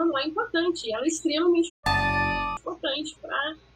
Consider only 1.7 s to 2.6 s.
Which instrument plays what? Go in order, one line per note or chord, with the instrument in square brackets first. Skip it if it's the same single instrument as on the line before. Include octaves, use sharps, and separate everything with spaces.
[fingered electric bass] F#1 [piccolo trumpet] D5 [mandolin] A5 [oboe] D#6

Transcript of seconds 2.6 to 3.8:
importante para